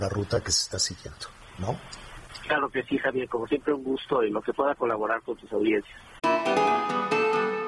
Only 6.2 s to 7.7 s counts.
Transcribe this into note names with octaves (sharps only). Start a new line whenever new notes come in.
A#2 E4
G3 B3 G4
G#4
A#2
G3 B3
A#2 A4
G3 B3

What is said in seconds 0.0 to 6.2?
la ruta que se está siguiendo, ¿no? Claro que sí, Javier. Como siempre, un gusto y lo que pueda colaborar con tus audiencias.